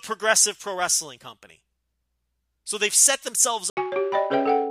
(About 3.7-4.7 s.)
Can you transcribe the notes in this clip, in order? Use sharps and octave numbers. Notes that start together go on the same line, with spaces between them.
F#4 G#5
G4 C#5
D5 D#5 G5 B5
C#4 G#4 B4 C#5 E5 G5
A4 F#5 G5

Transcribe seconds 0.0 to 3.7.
progressive pro wrestling company. So they've set themselves